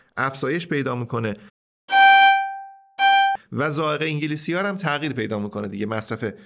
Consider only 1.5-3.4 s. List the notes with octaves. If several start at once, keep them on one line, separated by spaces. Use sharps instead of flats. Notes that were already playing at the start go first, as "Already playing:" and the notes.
G5
G5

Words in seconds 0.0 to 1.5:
افزایش پیدا می‌کنه